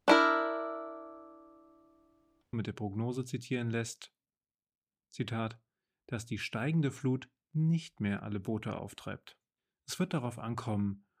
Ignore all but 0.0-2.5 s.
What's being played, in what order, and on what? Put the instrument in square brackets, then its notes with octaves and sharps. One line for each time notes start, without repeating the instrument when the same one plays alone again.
[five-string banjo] D4 E4 A#4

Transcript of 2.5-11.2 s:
mit der Prognose zitieren lässt, Zitat, dass die steigende Flut nicht mehr alle Boote auftreibt. Es wird darauf ankommen,